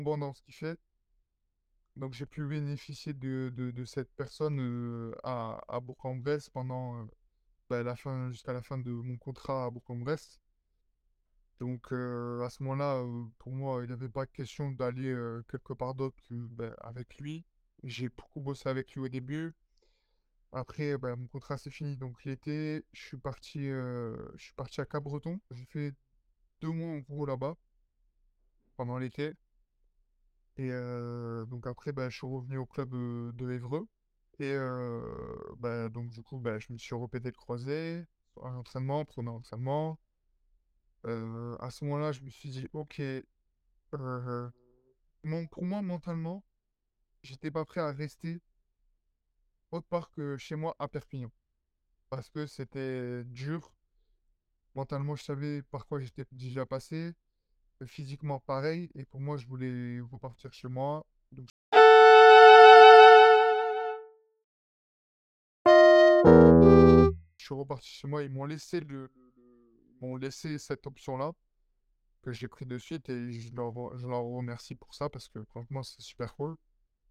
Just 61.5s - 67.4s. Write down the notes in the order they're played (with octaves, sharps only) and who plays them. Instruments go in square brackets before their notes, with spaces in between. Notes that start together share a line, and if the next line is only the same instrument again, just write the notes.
[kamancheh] A4 F#5
[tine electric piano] F4 [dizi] D#5
[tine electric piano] E2 E3 [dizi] A#4
[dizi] G4